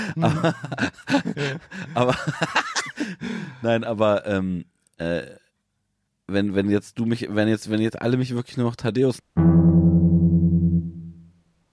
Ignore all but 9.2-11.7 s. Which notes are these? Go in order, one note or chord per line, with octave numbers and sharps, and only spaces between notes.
F2 E3